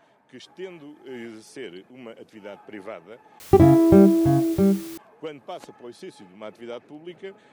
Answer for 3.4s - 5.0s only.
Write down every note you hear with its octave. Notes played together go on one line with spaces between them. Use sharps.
G4
C#3 E4
G3
C#3
G3